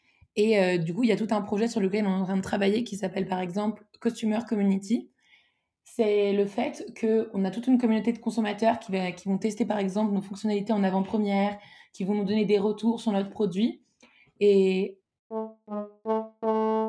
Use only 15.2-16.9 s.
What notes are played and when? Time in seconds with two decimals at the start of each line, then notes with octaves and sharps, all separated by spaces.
15.31 A3
15.68 G#3
16.06 A3
16.43 A3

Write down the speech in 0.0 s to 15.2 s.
Et du coup, il y a tout un projet sur lequel on est en train de travailler qui s'appelle par exemple Customer Community. C'est le fait qu'on a toute une communauté de consommateurs qui, qui vont tester par exemple nos fonctionnalités en avant-première, qui vont nous donner des retours sur notre produit. Et